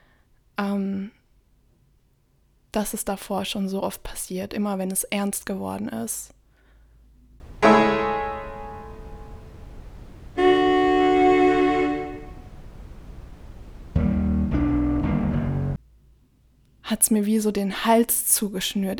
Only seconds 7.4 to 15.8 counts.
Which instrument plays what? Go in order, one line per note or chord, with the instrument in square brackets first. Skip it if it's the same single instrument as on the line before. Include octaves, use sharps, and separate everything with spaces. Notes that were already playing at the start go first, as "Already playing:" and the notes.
[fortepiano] G#3 A3 E4 C#5 E5
[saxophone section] D3 F#4
[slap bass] D#2 G3
B1 F3 D4
G1 D#2 C#3 A#3
F#1 F#2